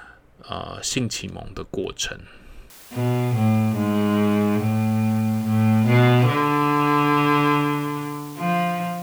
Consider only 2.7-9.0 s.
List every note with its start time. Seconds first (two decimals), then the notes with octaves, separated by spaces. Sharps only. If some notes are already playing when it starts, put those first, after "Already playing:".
2.93 B2
3.35 A2
3.77 G#2
4.61 A2
5.44 A2
5.86 B2
6.28 D3
8.38 F3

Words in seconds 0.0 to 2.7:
呃，性启蒙的过程。